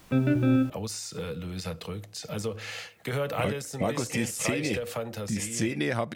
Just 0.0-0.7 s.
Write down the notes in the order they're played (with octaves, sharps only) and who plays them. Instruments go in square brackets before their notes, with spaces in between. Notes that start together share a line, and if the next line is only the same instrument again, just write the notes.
[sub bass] C3 [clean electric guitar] C4
[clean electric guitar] D4
[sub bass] B2
[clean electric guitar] C4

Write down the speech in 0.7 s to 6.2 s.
Auslöser drückt. Also gehört alles ein Markus, bisschen die Szene, der Fantasie. Die Szene habe